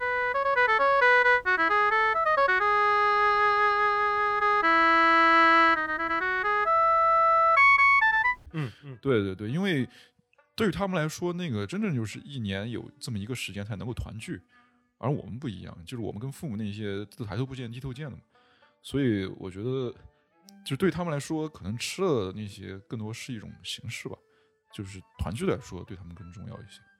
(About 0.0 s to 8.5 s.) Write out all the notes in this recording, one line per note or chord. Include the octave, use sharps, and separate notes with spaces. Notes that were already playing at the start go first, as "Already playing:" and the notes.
Already playing: B4
C#5
C#5
B4
A4
C#5
B4
B4
F#4
E4
G#4
A4
E5
D#5
C#5
F#4
G#4
G#4
E4
D#4
D#4
E4
E4
F#4
G#4
E5
C#6
C#6
A5
A5
B5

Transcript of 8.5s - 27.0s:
嗯嗯，对对对，因为对于他们来说，那个真正就是一年有这么一个时间才能够团聚，而我们不一样，就是我们跟父母那些都抬头不见低头见的嘛，所以我觉得，就对他们来说，可能吃的那些更多是一种形式吧，就是团聚来说，对他们更重要一些。